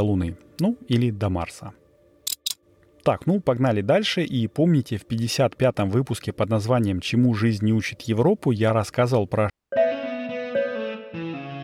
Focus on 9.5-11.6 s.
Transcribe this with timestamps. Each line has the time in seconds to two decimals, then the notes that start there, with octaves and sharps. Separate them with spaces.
9.72 C#5
9.76 B3 E5
9.92 C#4
10.03 B3
10.29 B3
10.55 B3 C#5
10.75 A3
11.14 E3
11.33 C#3